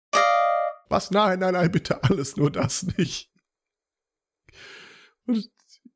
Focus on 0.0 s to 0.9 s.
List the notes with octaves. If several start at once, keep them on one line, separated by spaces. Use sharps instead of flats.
D5 D#5 F5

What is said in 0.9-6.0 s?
Was? Nein, nein, nein, bitte alles, nur das nicht. Und